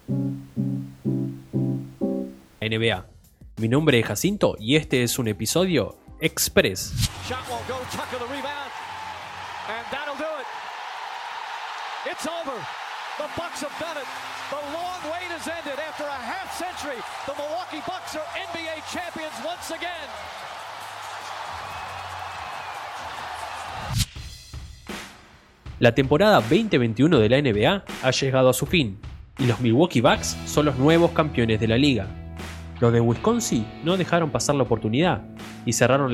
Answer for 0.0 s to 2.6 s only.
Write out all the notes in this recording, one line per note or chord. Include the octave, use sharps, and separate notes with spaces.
C3 G3 C#4
C3 G3 C#4
C3 G3 C#4 E4
C3 G3 C#4 E4
G3 C4 E4 G4 C#5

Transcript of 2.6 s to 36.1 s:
NBA. Mi nombre es Jacinto y este es un episodio express. The Bucks have done it. The long wait has ended after a half century. The Milwaukee Bucks are NBA champions once again. La temporada 2021 de la NBA ha llegado a su fin y los Milwaukee Bucks son los nuevos campeones de la liga. Los de Wisconsin no dejaron pasar la oportunidad y cerraron